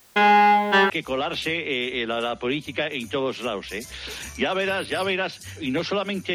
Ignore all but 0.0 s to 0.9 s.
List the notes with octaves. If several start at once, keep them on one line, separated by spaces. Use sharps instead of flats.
G#3
G3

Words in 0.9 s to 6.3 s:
que colarse eh, la, la política en todos lados, ¿eh? Ya verás, ya verás, y no solamente